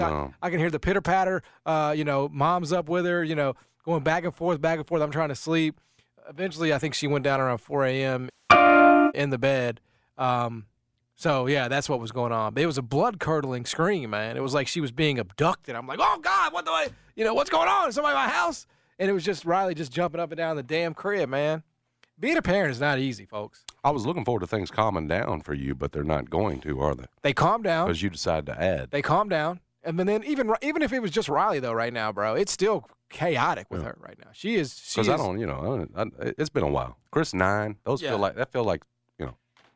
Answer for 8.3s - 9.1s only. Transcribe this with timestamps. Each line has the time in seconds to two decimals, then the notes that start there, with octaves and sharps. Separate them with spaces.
8.51 D4 F4 D#5 F5 D6